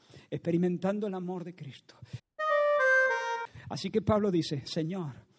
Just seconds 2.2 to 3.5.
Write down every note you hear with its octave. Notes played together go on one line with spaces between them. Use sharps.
D#5
D5
C5
A#4